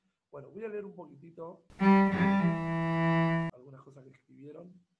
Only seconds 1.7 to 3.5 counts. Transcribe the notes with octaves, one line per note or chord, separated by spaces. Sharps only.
G3
G3
E3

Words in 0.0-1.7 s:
Bueno, voy a leer un poquitito